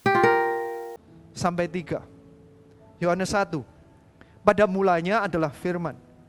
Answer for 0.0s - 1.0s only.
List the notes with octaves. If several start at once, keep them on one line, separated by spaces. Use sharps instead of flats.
G4
F4
A#4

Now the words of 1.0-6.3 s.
sampai 3. Yohanes 1. Pada mulanya adalah firman.